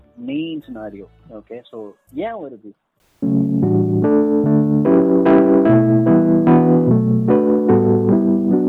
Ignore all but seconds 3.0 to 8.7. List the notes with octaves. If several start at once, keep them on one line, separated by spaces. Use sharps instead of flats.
C#3 F#3 A3 C#4
A2 E3 G3 D4 F#4
A3 D4 A4
D3 A3 D4
F#3 C#4 E4 G4 B4
G3 C#4 E4 G4 B4
B2 A3 E4
E3 G3 B3 E4 B4
E3 B3 D4 F#4 B4
B2 F#3 A3
A3 D4 F#4 B4
A2 G3 B3 F#4 A4
G3 B3 E4
F#3 B3 D4 F#4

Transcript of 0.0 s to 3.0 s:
main scenario okay so ஏன் வருது?